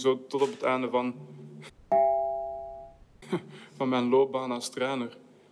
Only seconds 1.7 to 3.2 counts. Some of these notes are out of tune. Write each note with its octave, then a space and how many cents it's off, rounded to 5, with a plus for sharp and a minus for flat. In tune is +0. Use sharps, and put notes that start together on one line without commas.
G4 +0 E5 +35 G#5 -45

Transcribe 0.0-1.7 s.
zo tot op het einde van,